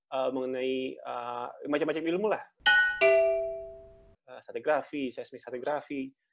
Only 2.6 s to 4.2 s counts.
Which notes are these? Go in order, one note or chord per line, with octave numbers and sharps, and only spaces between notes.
G#5 F#6 A#6 F#7 G7
G4 E5 D7